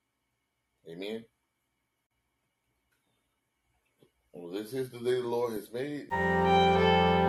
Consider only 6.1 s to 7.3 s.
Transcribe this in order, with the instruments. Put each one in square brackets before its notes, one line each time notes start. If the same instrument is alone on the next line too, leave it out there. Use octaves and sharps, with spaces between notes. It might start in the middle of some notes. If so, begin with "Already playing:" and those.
Already playing: [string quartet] F2 C3 G3 A#5
G5
A4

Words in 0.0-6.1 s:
Amen. Well, this is the day the Lord has made.